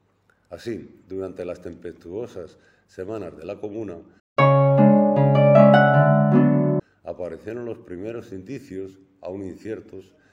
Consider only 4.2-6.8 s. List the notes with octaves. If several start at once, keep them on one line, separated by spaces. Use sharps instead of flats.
C#3 C#5
G#3 D4
C#3
D5
G#3 C#4 E5
F#5
D3
F#3 B3 D4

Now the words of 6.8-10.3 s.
aparecieron los primeros indicios, aún inciertos,